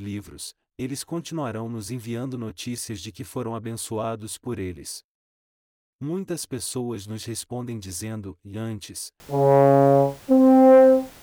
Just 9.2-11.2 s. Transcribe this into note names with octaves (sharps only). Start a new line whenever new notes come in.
C#3
C4